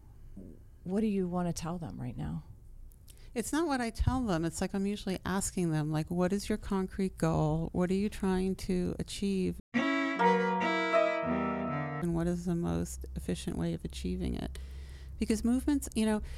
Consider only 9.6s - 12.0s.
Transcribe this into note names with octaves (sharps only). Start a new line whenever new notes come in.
C#4 E4
F#3 A#3 B4
E4
D#5 E5
E2 G3
D3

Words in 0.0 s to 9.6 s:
what do you want to tell them right now? It's not what I tell them. It's like I'm usually asking them, like, what is your concrete goal? What are you trying to achieve?